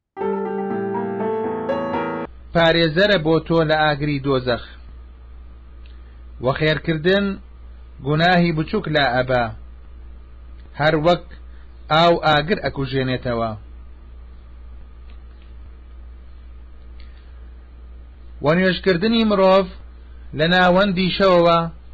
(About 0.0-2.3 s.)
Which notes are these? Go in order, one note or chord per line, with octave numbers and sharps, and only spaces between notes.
G4
G3 A4
A4
G3 G4
G4
A2 G4
A#3
A3 A4
E2
E2 C#5
E2 A#4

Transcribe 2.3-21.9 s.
پارێزەرە بۆ تۆ لە ئاگری دۆزەخ. و خێرکردن گوناهی بچووک لا ئەبا. هەر وەک ئاو ئاگر ئەکوژێنێتەوە. و نوێژکردنی مرۆڤ لە ناوەندی شەوەوە